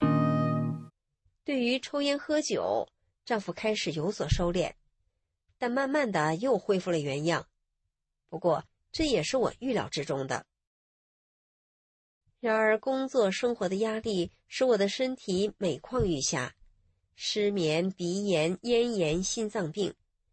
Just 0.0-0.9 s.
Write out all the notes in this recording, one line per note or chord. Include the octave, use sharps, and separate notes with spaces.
A#2 D#3 C#4 D4 D#5